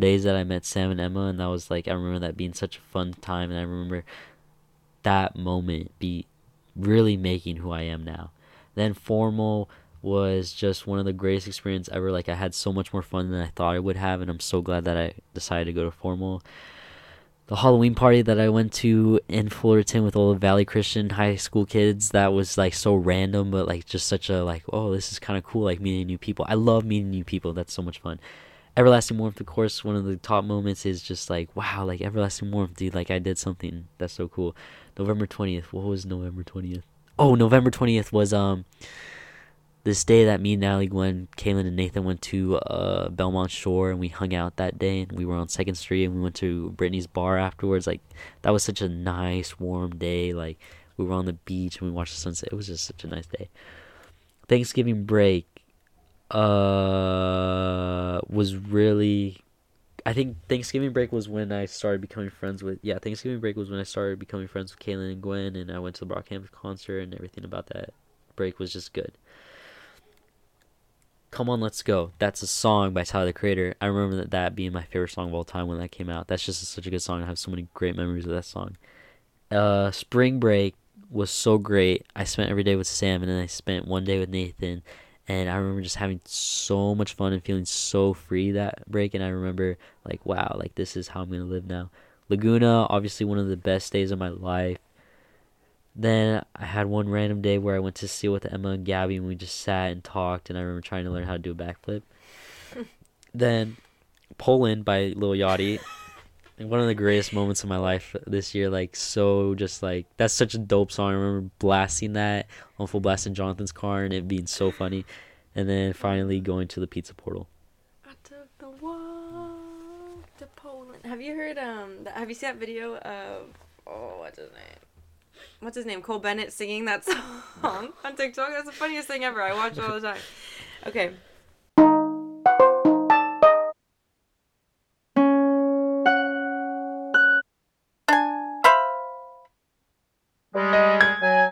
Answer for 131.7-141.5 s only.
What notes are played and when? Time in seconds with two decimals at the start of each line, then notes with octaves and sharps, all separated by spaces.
131.78 D#4
132.46 F#5
132.60 C5
132.85 D#4
133.10 A5
133.43 D#5
135.16 C#4
136.06 F#5 F#6
137.14 F#6
138.08 D4 G#5
138.64 C5 E5 F5 B5
140.55 G3 G#3
140.73 D#5
141.01 G#6
141.22 F#3 G#5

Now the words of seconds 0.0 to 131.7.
days that I met Sam and Emma, and that was like I remember that being such a fun time, and I remember that moment be really making who I am now. Then formal was just one of the greatest experience ever. Like I had so much more fun than I thought I would have, and I'm so glad that I decided to go to formal. The Halloween party that I went to in Fullerton with all the Valley Christian high school kids, that was like so random, but like just such a like, oh, this is kind of cool, like meeting new people. I love meeting new people. That's so much fun. Everlasting Warmth, of course, one of the top moments is just like, wow, like Everlasting Warmth, dude, like I did something that's so cool. November 20th, what was November 20th? Oh, November 20th was um this day that me, and Natalie, Gwen, Kaylin, and Nathan went to uh, Belmont Shore and we hung out that day and we were on Second Street and we went to Brittany's bar afterwards. Like that was such a nice, warm day. Like we were on the beach and we watched the sunset. It was just such a nice day. Thanksgiving break uh was really I think Thanksgiving break was when I started becoming friends with. Yeah, Thanksgiving break was when I started becoming friends with Kaylin and Gwen, and I went to the Brockhampton concert, and everything about that break was just good. Come on, let's go. That's a song by Tyler the Creator. I remember that, that being my favorite song of all time when that came out. That's just such a good song. I have so many great memories of that song. Uh, Spring Break was so great. I spent every day with Sam, and then I spent one day with Nathan, and I remember just having so much fun and feeling so free that break. And I remember like, wow, like this is how I'm gonna live now. Laguna, obviously one of the best days of my life. Then I had one random day where I went to see with Emma and Gabby, and we just sat and talked. And I remember trying to learn how to do a backflip. then Poland by Lil Yachty. one of the greatest moments of my life this year. Like so, just like that's such a dope song. I remember blasting that on full blast in Jonathan's car and it being so funny. And then finally going to the pizza portal. I took the walk to Poland. Have you heard um? th- Have you seen that video of oh what's his name? What's his name? Cole Bennett singing that song on TikTok. That's the funniest thing ever. I watch it all the time. Okay.